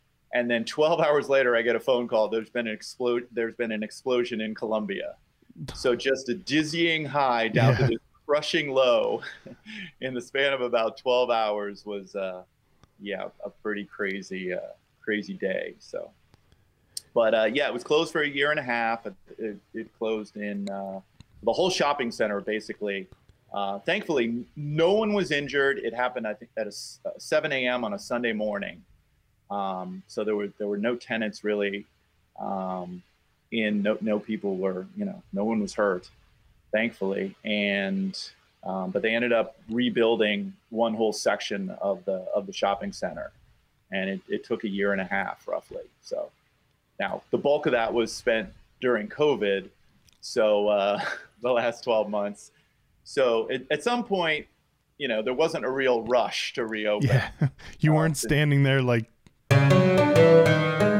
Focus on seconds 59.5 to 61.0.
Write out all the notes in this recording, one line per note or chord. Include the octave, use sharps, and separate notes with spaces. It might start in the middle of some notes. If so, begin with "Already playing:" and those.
C#3
F#3
D4
E3
D#3
G#3